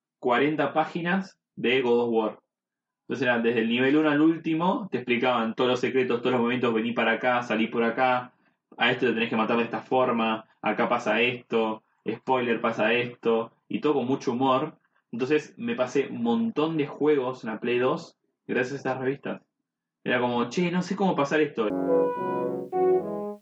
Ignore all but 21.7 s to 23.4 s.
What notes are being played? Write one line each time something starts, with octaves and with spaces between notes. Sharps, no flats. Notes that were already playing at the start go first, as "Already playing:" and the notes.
Already playing: F#2 C#3 E3
B4
C#2 B2 F#3
F#2 E3 F#4
G#3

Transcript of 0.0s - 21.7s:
40 páginas de God of War. Entonces eran desde el nivel 1 al último, te explicaban todos los secretos, todos los movimientos, vení para acá, salí por acá, a esto te tenés que matar de esta forma, acá pasa esto, spoiler pasa esto, y todo con mucho humor. Entonces me pasé un montón de juegos en la Play 2 gracias a estas revistas. Era como, che, no sé cómo pasar esto.